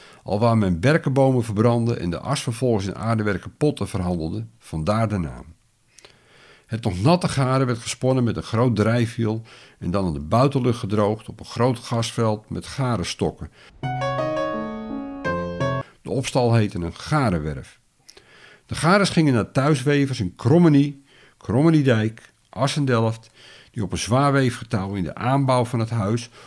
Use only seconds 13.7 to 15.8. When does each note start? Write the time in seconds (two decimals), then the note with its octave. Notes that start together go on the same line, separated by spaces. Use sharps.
13.83 C3 F#5
14.01 C#5
14.18 D#3 D#5
14.36 C#5
14.53 A3
14.90 C#4
15.25 F2 C5
15.60 C3 C#5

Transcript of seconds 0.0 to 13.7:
alwaar men berkenbomen verbrandde en de as vervolgens in aardewerken potten verhandelde, vandaar de naam. Het nog natte garen werd gesponnen met een groot drijfwiel en dan in de buitenlucht gedroogd op een groot gasveld met garenstokken.